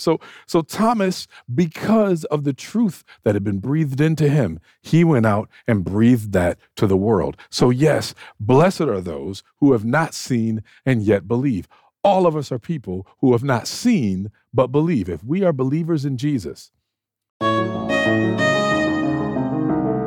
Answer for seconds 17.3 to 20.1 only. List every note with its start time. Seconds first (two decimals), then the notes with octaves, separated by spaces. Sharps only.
17.41 A2 C#5
17.58 F#3
17.74 A1
17.90 C#4 D#5
18.06 A2
18.23 F#3
18.38 C#3 D#5
18.55 G#3
18.71 D#2
18.87 D#2
19.03 C#3
19.20 G#3
19.36 C3
19.52 D#3
19.69 C2
19.85 A3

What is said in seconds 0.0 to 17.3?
So, so Thomas, because of the truth that had been breathed into him, he went out and breathed that to the world. So, yes, blessed are those who have not seen and yet believe. All of us are people who have not seen but believe. If we are believers in Jesus,